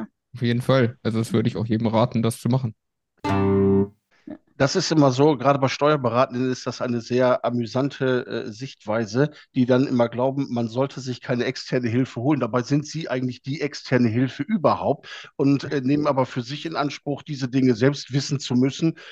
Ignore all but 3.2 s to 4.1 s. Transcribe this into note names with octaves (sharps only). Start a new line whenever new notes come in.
G2 C3 D4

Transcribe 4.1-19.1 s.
Das ist immer so, gerade bei Steuerberatenden ist das eine sehr amüsante äh, Sichtweise, die dann immer glauben, man sollte sich keine externe Hilfe holen. Dabei sind sie eigentlich die externe Hilfe überhaupt und äh, nehmen aber für sich in Anspruch, diese Dinge selbst wissen zu müssen.